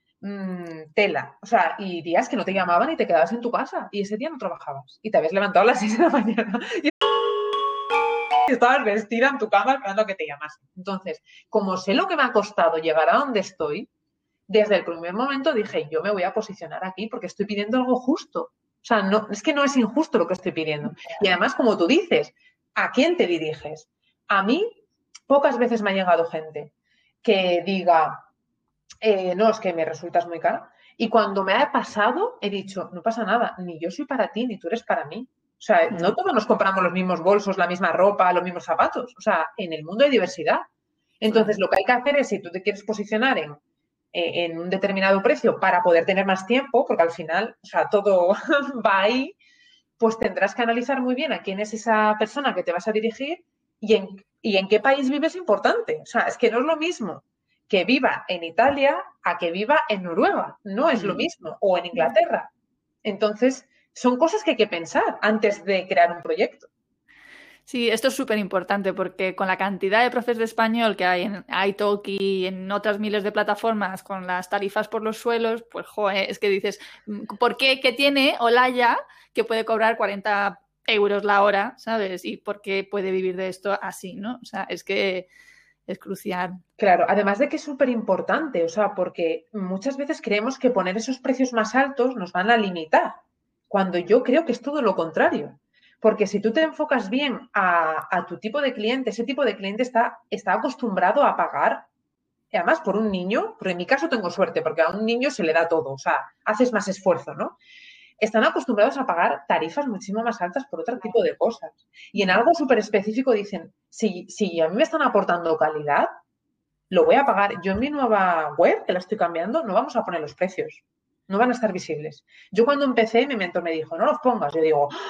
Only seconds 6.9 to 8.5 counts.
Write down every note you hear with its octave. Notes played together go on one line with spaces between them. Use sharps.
G#4 A#4 C#5 A5 C6 C#6
C#6
A#4 G#5 A5 D6 D7
F#5 A5 B5